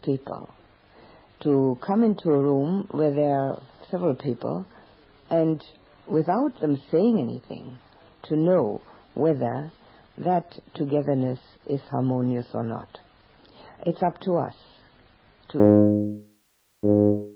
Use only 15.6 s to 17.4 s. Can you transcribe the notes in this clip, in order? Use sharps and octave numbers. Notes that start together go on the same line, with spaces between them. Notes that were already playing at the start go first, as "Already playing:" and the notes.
Already playing: G#2
G#2